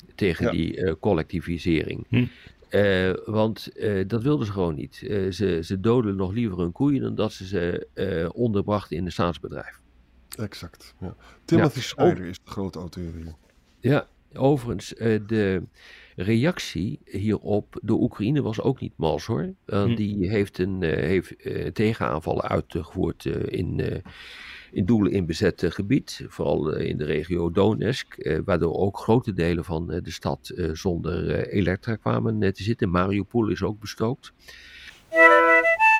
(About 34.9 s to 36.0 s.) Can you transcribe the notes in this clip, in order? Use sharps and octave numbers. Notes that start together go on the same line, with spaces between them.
E4 B4 E5
D5
D5
E5
E5
A5